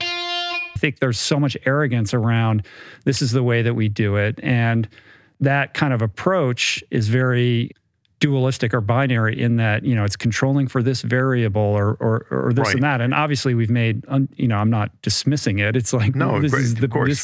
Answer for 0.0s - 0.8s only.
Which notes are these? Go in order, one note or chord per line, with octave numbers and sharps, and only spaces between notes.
F4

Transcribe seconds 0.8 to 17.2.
think there's so much arrogance around this is the way that we do it and that kind of approach is very dualistic or binary in that you know it's controlling for this variable or or, or this right. and that. And obviously we've made un, you know I'm not dismissing it. It's like no this great, is the this